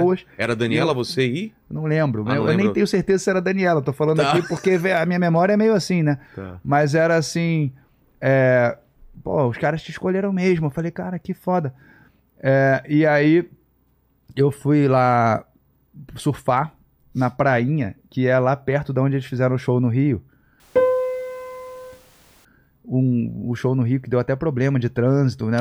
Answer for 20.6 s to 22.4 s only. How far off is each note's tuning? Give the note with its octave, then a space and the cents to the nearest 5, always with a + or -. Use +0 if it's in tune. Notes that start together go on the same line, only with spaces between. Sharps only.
C5 -45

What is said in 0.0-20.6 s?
boas, Era Daniela, você aí? não lembro, Ah, não eu nem lembro. tenho certeza se era Daniela, tô falando Tá. aqui porque a minha memória é meio assim, né? Tá. Mas era assim, é, pô, os caras te escolheram mesmo, eu falei, cara, que foda. É, e aí eu fui lá surfar na prainha, que é lá perto de onde eles fizeram o show no Rio.